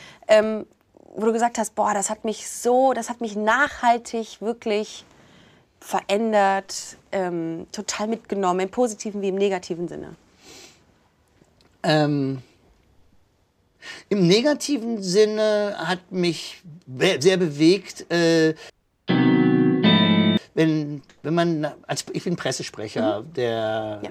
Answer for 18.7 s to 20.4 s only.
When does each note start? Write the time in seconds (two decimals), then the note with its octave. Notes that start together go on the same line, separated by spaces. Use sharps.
19.09 C3 D#3 F#3 B3
19.83 G#2 F3 A3 C#4 E4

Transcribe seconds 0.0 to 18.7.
ähm, wo du gesagt hast, boah, das hat mich so, das hat mich nachhaltig wirklich verändert, ähm, total mitgenommen, im positiven wie im negativen Sinne. Ähm, Im negativen Sinne hat mich be- sehr bewegt, äh,